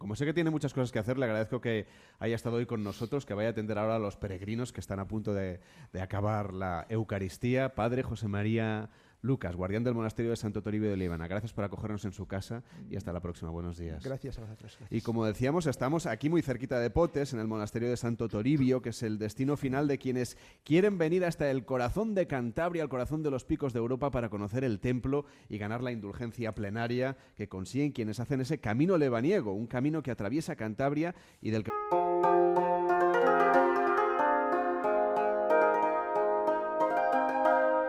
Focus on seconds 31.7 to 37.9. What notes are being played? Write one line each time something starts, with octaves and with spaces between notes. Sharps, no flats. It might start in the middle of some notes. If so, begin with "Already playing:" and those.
Already playing: G#4
F3
F3 G4
F3
F4
C5
A#4
C4
G#4
G4
C4 F4
G4
F4
G#4
D4
F4
G#3
G#3
D#4 A#4
G#4
A#4
D#4
G#3
D#4
D#4 C5
F5
G5
C4 G5
G5
D#4 F5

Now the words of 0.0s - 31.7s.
Como sé que tiene muchas cosas que hacer, le agradezco que haya estado hoy con nosotros, que vaya a atender ahora a los peregrinos que están a punto de, acabar la Eucaristía. Padre José María Lucas, guardián del monasterio de Santo Toribio de Líbana, gracias por acogernos en su casa y hasta la próxima. Buenos días. Gracias a vosotros. Y como decíamos, estamos aquí muy cerquita de Potes, en el monasterio de Santo Toribio, que es el destino final de quienes quieren venir hasta el corazón de Cantabria, el corazón de los picos de Europa, para conocer el templo y ganar la indulgencia plenaria que consiguen quienes hacen ese camino lebaniego, un camino que atraviesa Cantabria y del que